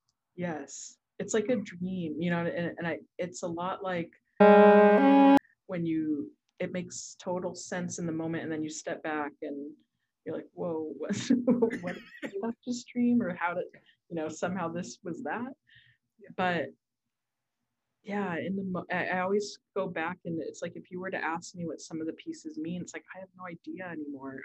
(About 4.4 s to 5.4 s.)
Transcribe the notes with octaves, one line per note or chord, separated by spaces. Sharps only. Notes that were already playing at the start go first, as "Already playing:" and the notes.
Already playing: G3 G#3
C#4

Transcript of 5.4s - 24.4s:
when you it makes total sense in the moment and then you step back and you're like whoa what, what did that just dream or how did you know somehow this was that yeah. but yeah in the I, I always go back and it's like if you were to ask me what some of the pieces mean it's like i have no idea anymore.